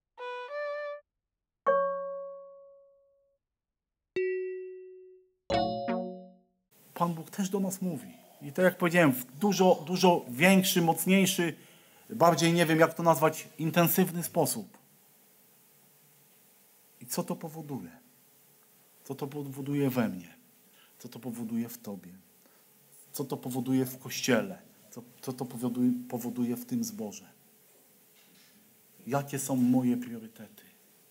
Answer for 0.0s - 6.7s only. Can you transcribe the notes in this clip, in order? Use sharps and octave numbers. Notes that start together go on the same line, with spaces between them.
B4
D5
C#5 C#6
F#4
B1 A2 F#4 C#5 F5
F#3 A#3